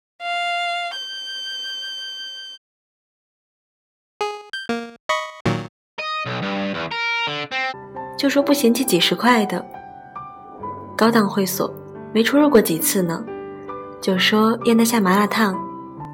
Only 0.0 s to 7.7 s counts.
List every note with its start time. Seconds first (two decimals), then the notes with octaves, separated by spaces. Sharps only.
0.22 F5
0.96 G6
4.21 G#4
4.53 G6
4.69 A#3
5.09 D#5 B5 C#6
5.45 A#2 D#3 F#3
5.99 D#5
6.26 B1
6.43 G2
6.74 E2
6.91 A#4
7.27 D3
7.52 C4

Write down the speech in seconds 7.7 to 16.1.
就说不嫌弃几十块的。高档会所没出入过几次呢，就说咽得下麻辣烫。